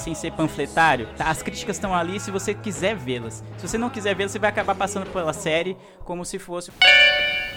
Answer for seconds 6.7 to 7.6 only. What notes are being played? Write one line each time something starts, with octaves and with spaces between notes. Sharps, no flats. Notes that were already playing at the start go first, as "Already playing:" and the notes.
C#5 D5 F#5